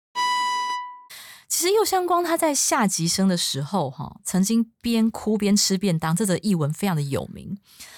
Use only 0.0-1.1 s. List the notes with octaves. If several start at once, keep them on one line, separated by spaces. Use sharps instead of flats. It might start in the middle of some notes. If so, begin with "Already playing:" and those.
B5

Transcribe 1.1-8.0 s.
其实右相光他在下级生的时候，哈，曾经边哭边吃便当，这则译文非常的有名。